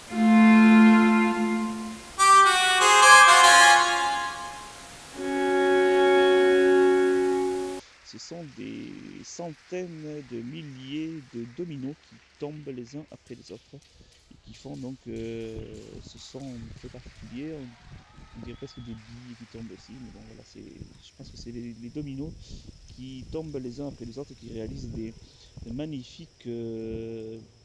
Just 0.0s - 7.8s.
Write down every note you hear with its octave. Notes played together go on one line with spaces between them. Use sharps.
A3 F4
G4 D6
F#4
G#4 C5
C5 G#5 D6
F4 F#4 C6
C#4 F4 G#5
C#4 F#4